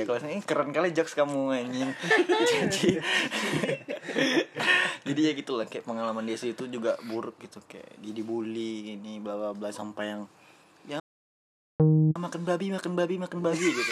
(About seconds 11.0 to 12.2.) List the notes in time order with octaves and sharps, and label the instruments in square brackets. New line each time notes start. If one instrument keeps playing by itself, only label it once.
[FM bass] D#3